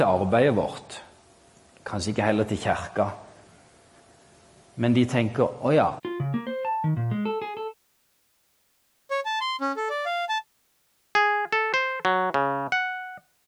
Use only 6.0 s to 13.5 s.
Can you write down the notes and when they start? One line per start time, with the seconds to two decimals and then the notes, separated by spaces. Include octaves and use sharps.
6.05 F4
6.20 C#3
6.34 A#3
6.47 C5
6.65 A5
6.84 D#3
6.97 A#2
7.11 G#3
7.25 A4
7.42 G#4
7.57 A4
9.11 C#5
9.25 A5
9.41 C6
9.61 C#4
9.76 A4
9.89 D5
10.06 F5
10.29 A5
11.15 G#4
11.52 A4
11.74 C5
12.05 F#3
12.34 C#3
12.72 F#5